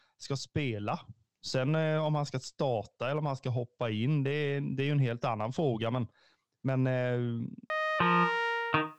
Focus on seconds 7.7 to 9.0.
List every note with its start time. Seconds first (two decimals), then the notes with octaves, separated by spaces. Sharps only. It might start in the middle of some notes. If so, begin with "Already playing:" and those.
Already playing: D#5
8.00 F3 A#4
8.74 D#3